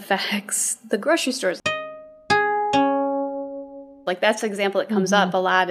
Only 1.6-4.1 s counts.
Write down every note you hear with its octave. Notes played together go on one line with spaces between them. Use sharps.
D#5
G#4
C#4